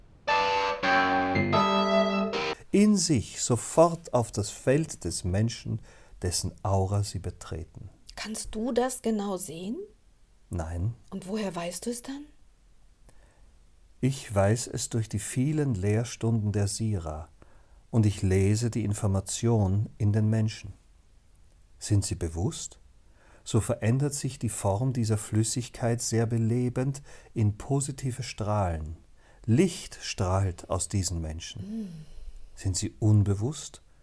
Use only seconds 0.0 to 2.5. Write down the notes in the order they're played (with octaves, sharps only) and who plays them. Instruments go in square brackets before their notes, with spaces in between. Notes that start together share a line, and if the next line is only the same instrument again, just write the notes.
[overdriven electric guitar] B4 D5 [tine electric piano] A5
[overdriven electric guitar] F#2 [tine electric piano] C#5 G5
[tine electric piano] G1 C7
[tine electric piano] G3 A4 D#6 [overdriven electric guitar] E5
[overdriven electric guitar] G4 A#4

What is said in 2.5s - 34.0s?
in sich sofort auf das Feld des Menschen, dessen Aura sie betreten. Kannst du das genau sehen? Nein. Und woher weißt du es dann? Ich weiß es durch die vielen Lehrstunden der Sira und ich lese die Information in den Menschen. Sind sie bewusst? so verändert sich die Form dieser Flüssigkeit sehr belebend in positive Strahlen. Licht strahlt aus diesen Menschen. Sind sie unbewusst,